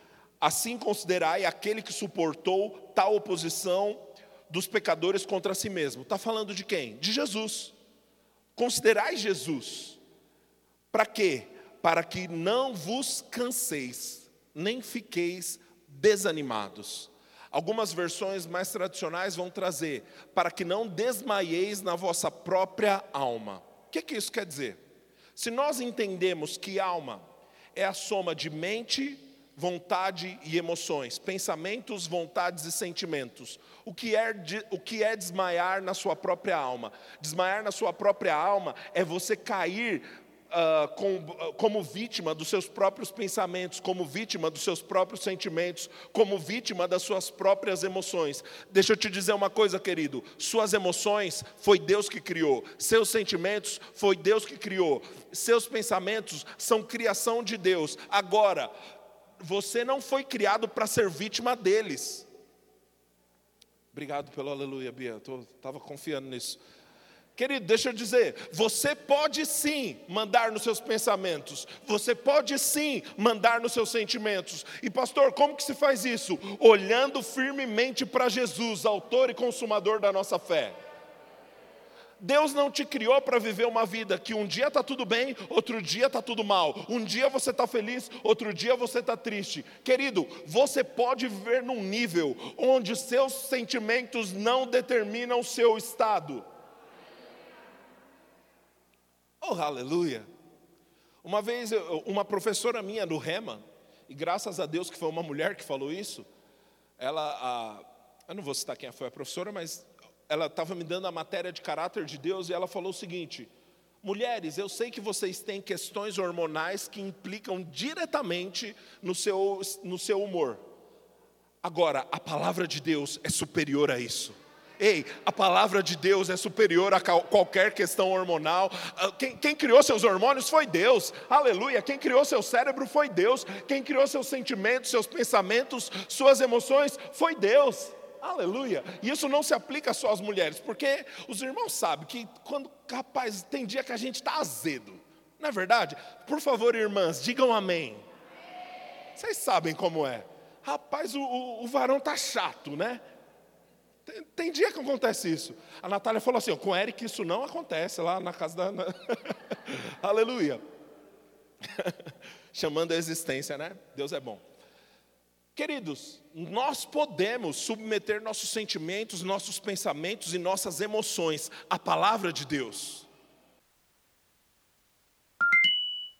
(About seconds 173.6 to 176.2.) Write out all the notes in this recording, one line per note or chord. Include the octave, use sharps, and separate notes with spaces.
F6
C7
F#7